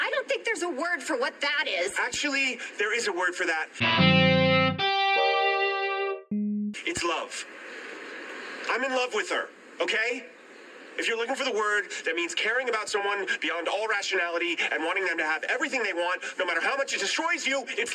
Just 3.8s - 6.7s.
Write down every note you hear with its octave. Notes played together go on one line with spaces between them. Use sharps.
A#2 E4
G2 D#3 F#3 C4
G4
A#4 C#5 D#5
G#3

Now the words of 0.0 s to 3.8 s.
I don't think there's a word for what that is. Actually, there is a word for that.